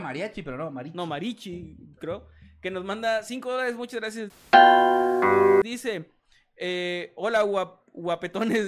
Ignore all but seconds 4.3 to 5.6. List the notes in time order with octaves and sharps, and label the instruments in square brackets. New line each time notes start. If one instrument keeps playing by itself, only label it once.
[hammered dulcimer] B2 [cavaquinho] F4 G5
[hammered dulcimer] G2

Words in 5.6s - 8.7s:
Dice: eh, Hola, guap- guapetones.